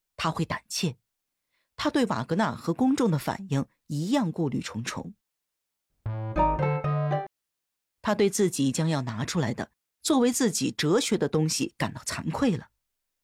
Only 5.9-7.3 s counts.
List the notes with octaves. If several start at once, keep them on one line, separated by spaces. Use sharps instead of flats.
A2
G#1 D#4 D5 A#5
D3 A4 C5
D3 D#5
G4 D5